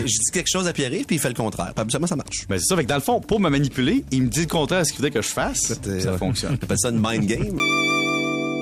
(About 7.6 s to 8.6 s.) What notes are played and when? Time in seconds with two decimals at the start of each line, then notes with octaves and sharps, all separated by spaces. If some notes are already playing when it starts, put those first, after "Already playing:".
Already playing: D3 G3 B3 E4 D6